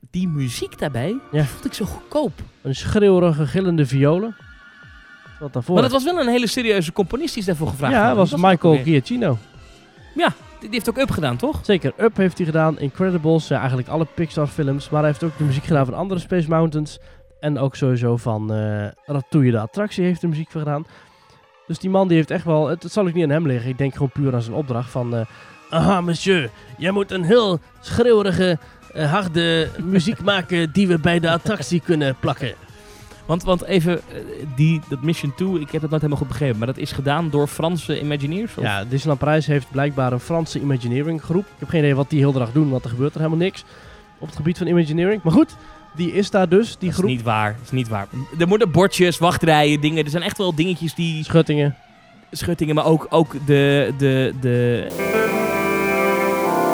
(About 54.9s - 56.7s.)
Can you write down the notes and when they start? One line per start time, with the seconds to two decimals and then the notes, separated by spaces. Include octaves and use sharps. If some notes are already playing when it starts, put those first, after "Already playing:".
Already playing: F2 C3 E3
54.99 G3
55.13 A3
55.27 E2 D3 G3 A3 E4 G4
55.84 A#2 F3 C4 E4 G4
56.42 C3 E3 A#3 D4 F4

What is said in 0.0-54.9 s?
Die muziek daarbij, ja. vond ik zo goedkoop. Een schreeuwerige, gillende violen. Wat daarvoor. Maar dat was wel een hele serieuze componist die is daarvoor gevraagd. Ja, dat was, was Michael Giacchino. Ja, die, die, heeft ook Up gedaan, toch? Zeker, Up heeft hij gedaan. Incredibles, ja, eigenlijk alle Pixar films. Maar hij heeft ook de muziek gedaan van andere Space Mountains. En ook sowieso van uh, Ratatouille de attractie heeft de muziek voor gedaan. Dus die man die heeft echt wel, het, het, zal ook niet aan hem liggen. Ik denk gewoon puur aan zijn opdracht van... Uh, Aha, monsieur, jij moet een heel schreeuwerige, uh, harde muziek maken die we bij de attractie kunnen plakken. Want, want even, die, dat Mission 2, ik heb het nooit helemaal goed begrepen, maar dat is gedaan door Franse Imagineers? Of? Ja, Disneyland Parijs heeft blijkbaar een Franse Imagineering groep. Ik heb geen idee wat die heel de dag doen, want er gebeurt er helemaal niks op het gebied van Imagineering. Maar goed, die is daar dus, die dat groep. is niet waar, dat is niet waar. Er moeten bordjes, wachtrijen, dingen. Er zijn echt wel dingetjes die... Schuttingen. schuttingen, maar ook, ook de, de, de...